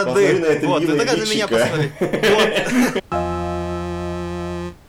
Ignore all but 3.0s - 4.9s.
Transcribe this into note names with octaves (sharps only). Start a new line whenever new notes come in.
E2 F3 F4 D#5 F5 G#5 E6